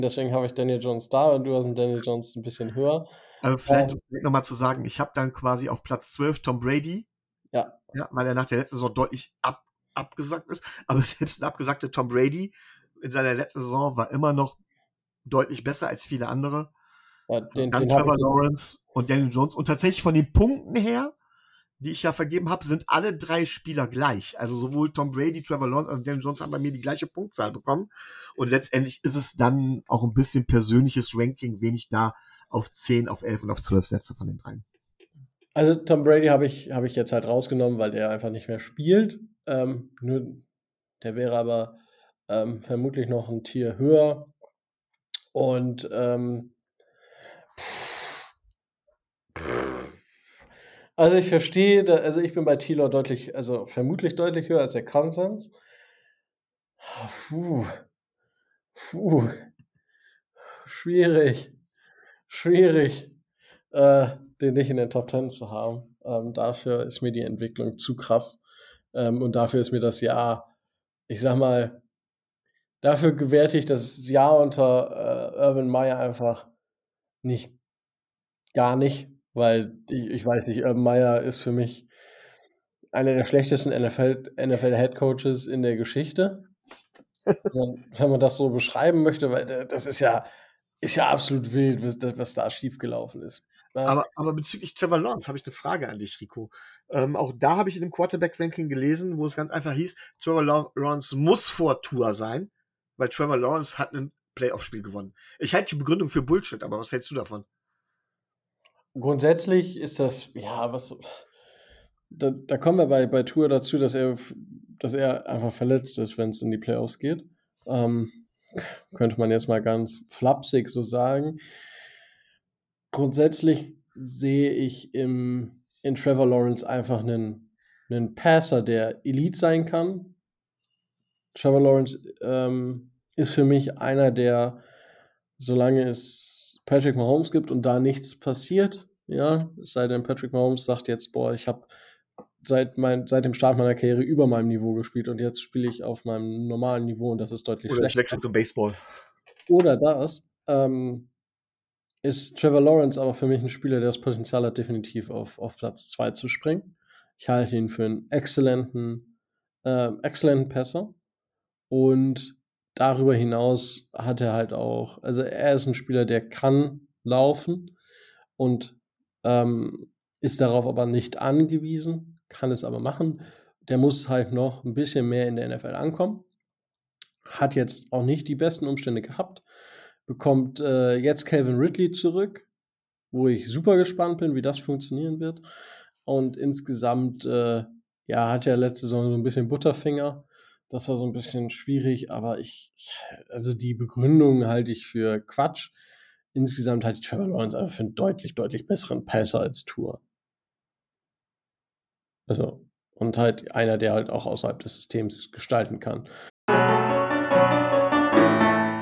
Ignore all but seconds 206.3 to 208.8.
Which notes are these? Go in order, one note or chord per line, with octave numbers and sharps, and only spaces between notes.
B2 F#3 G#3 G#4
A3 A4
C#4 C#5
D4 D5
B2 F#3 C#4 C#5
D4 D5
C#4 C#5
D4 D5
A2 E3 C#4 C#5
A3 A4